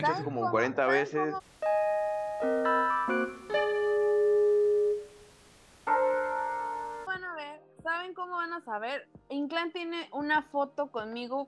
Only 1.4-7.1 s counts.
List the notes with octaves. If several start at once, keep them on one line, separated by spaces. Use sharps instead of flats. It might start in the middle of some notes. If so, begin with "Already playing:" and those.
D#5 G#5
C4 A#4 D#5
B5 E6 F6 G6 A6
D6
A#3 C4 F#4 C5 F#6 D7
G#4 D5
D4 A4 A#4 C5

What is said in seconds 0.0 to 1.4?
¿Saben eso como cómo- 40 saben veces. ¿Cómo